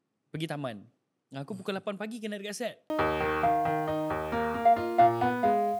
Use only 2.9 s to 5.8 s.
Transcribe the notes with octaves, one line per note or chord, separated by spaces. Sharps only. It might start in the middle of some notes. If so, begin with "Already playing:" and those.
Already playing: D#4
D#2
D#3
D#3 F5
D#3
D#4
D#2
A#3
A#3
F5
F4 D#5
A#2 F5
B3 F#5
G#3 F5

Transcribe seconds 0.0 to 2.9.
pergi taman. Aku pukul 8 pagi kena dekat set.